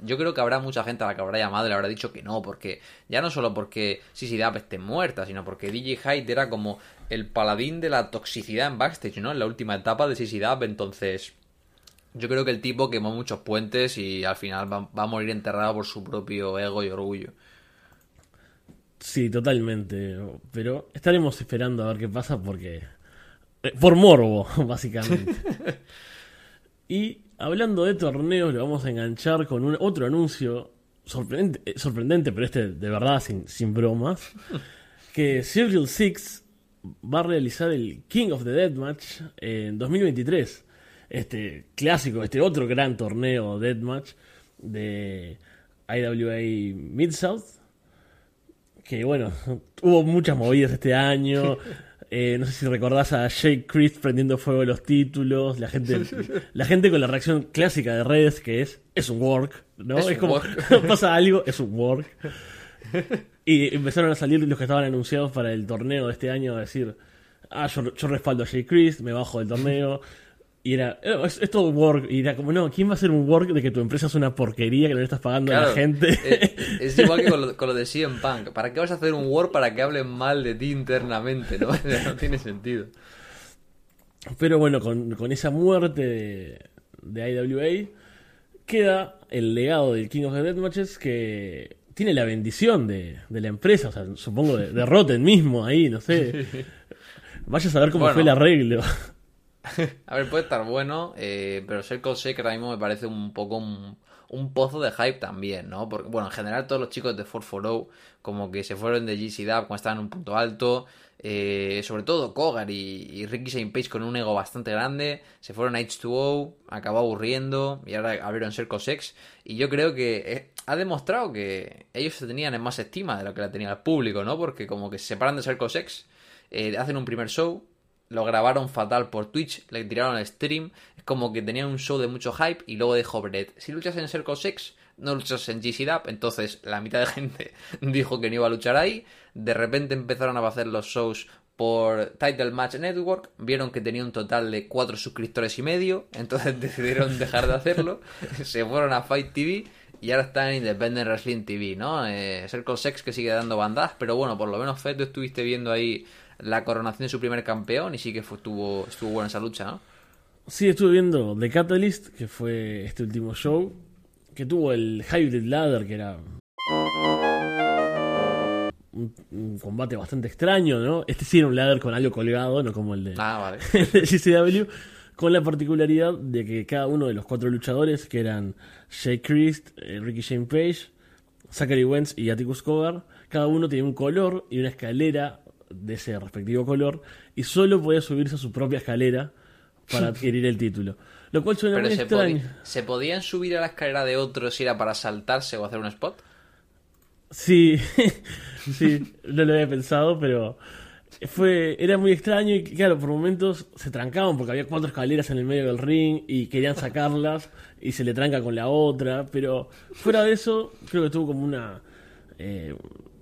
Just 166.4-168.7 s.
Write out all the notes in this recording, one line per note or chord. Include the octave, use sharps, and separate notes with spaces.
C6
D#2 B5
C6
D#2
B5
D#3
G#5
D#3 G5
F5
D#2
D#5
D#2
D5
G#2
G#2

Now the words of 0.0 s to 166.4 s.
Yo creo que habrá mucha gente a la que habrá llamado y le habrá dicho que no. Porque ya no solo porque Sissy Dap esté muerta, sino porque DJ Hyde era como el paladín de la toxicidad en backstage, ¿no? En la última etapa de Sissy Dap. Entonces. Yo creo que el tipo quemó muchos puentes y al final va, va a morir enterrado por su propio ego y orgullo. Sí, totalmente. Pero estaremos esperando a ver qué pasa porque... eh, Por morbo, básicamente. y hablando de torneos, lo vamos a enganchar con un, otro anuncio sorprendente, eh, sorprendente, pero este de verdad sin, sin bromas. Que Circle Six va a realizar el King of the Deathmatch en 2023. Este clásico, este otro gran torneo Deathmatch de IWA Mid-South que bueno, hubo muchas movidas este año. Eh, no sé si recordás a Jake Christ prendiendo fuego los títulos, la gente, la gente con la reacción clásica de redes que es es un work, ¿no? Es como work. pasa algo, es un work. Y empezaron a salir los que estaban anunciados para el torneo de este año a decir, ah, yo, yo respaldo a Jake Christ, me bajo del torneo. Y era, "Eh, es, es todo work. Y era como, no, ¿quién va a hacer un work de que tu empresa es una porquería que no le estás pagando a la gente? Es, es igual que con lo, con lo de CM Punk. ¿Para qué vas a hacer un Word para que hablen mal de ti internamente? No, no tiene sentido. Pero bueno, con, con esa muerte de, de IWA, queda el legado del King of the Deathmatches que tiene la bendición de, de la empresa, o sea, supongo de, de Rotten mismo ahí, no sé. Vaya a saber cómo Bueno. fue el arreglo. A ver, puede estar bueno, eh, pero Circle Shake ahora mismo me parece un poco un, pozo de hype también, ¿no? Porque, bueno, en general todos los chicos de 440 como que se fueron de GC Dub cuando estaban en un punto alto, eh, sobre todo Kogar y, Ricky Shane Page con un ego bastante grande, se fueron a H2O, acabó aburriendo y ahora abrieron Circle Sex y yo creo que eh, ha demostrado que ellos se tenían en más estima de lo que la tenía el público, ¿no? Porque como que se separan de Circle Sex, eh, hacen un primer show, lo grabaron fatal por Twitch, le tiraron el stream, es como que tenían un show de mucho hype y luego dijo Brett, si luchas en Circle Sex, no luchas en GC Dub, entonces la mitad de gente dijo que no iba a luchar ahí, de repente empezaron a hacer los shows por Title Match Network, vieron que tenía un total de 4 suscriptores y medio, entonces decidieron dejar de hacerlo, se fueron a Fight TV y ahora están en Independent Wrestling TV, ¿no? Eh, Circle Sex que sigue dando bandas, pero bueno, por lo menos Fed tú estuviste viendo ahí la coronación de su primer campeón y sí que fue, estuvo, estuvo buena esa lucha, ¿no? Sí, estuve viendo The Catalyst, que fue este último show, que tuvo el Hybrid Ladder, que era